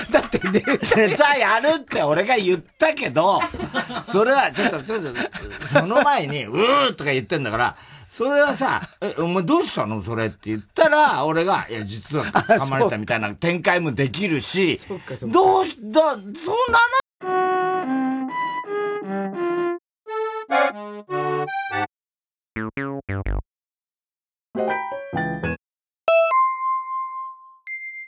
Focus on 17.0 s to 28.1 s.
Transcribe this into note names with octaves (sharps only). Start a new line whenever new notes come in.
F#4
C4
B5
G#4
G3
F4
A4
C4 C#4 D5 F5 F#5 G#5
G#3
D3 F#4
G5
G#2 G4 F#5 A5
A2
C#3
G2
G1
A3 F#4 G4 C5 D#5 F#5
G5 A#5 B5 G6 B6 D7
C#5
C#2 E3 G5 A6
E1 E2 G#6 D#7 E7
E5
C6
C7